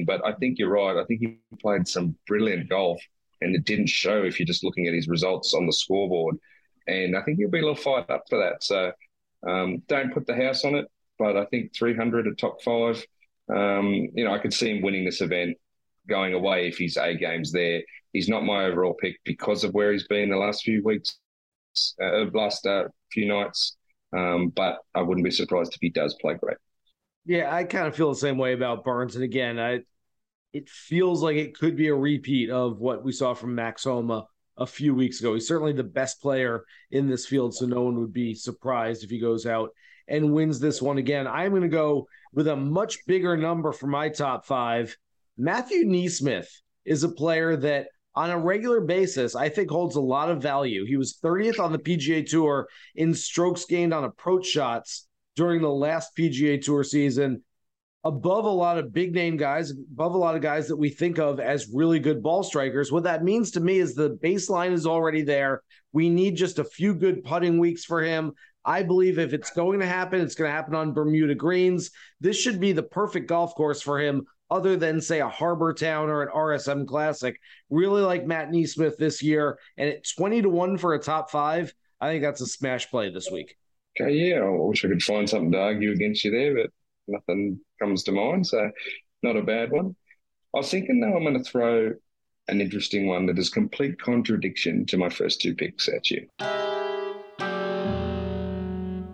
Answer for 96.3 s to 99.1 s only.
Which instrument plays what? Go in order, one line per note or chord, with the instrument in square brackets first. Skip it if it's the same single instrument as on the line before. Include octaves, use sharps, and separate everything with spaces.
[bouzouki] G#3 E4 [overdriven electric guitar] G4
[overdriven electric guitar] F#3 G#4 [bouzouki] G3 [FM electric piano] F#4 D6 E6
[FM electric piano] E2 A#2 G#3